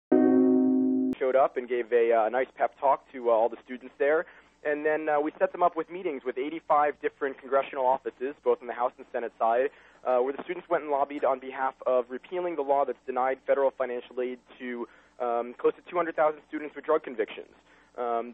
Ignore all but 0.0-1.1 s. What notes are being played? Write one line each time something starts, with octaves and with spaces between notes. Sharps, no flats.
C4 D#4 F#4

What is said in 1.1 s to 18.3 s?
showed up and gave a uh, nice pep talk to uh, all the students there. And then uh, we set them up with meetings with 85 different congressional offices, both on the House and Senate side, uh, where the students went and lobbied on behalf of repealing the law that's denied federal financial aid to um, close to 200,000 students with drug convictions. Um,